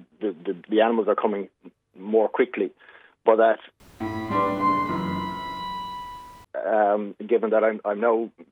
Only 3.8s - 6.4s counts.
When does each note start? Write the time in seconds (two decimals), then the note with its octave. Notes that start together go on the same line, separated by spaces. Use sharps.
4.00 A2 B5
4.30 G3 D4 G4 B4 C6
4.59 F#1 C6
4.89 F#2 E3 B5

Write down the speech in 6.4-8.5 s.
um, given that I'm I'm now